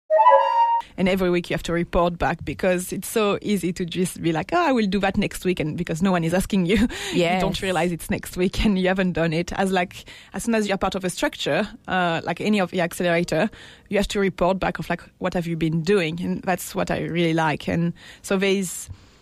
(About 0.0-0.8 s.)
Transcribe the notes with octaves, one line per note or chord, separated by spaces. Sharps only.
D#5
A5
B5
C#5
A#5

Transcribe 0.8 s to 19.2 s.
and every week you have to report back because it's so easy to just be like, oh, I will do that next week, and because no one is asking you, Yes. you don't realize it's next week and you haven't done it. As like as soon as you're part of a structure, uh, like any of the accelerator, you have to report back of like what have you been doing, and that's what I really like. And so there's